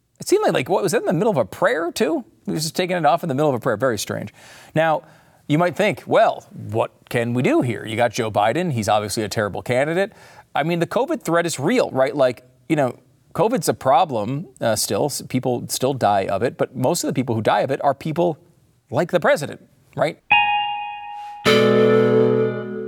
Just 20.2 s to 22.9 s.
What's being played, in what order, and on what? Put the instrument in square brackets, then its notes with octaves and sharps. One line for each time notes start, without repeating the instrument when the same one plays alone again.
[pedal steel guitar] G#5 A#5
[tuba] B2 [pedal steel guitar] G#3 D5 [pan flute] A4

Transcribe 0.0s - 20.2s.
It seemed like, like what was that in the middle of a prayer too? He was just taking it off in the middle of a prayer. Very strange. Now, you might think, well, what can we do here? You got Joe Biden. He's obviously a terrible candidate. I mean, the COVID threat is real, right? Like, you know, COVID's a problem uh, still. People still die of it, but most of the people who die of it are people like the president, right?